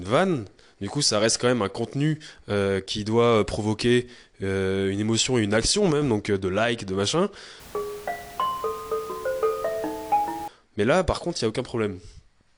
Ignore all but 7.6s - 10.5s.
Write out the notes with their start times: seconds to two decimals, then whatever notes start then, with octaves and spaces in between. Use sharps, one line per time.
7.75 G#4
8.07 F5
8.40 C6
8.64 A4
8.91 A4
9.10 F#4
9.25 C5
9.43 A4
9.64 E5
9.84 D#4
10.12 G#5
10.28 E4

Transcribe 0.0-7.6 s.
vanne. Du coup, ça reste quand même un contenu euh, qui doit provoquer euh, une émotion et une action même, donc de like, de machin.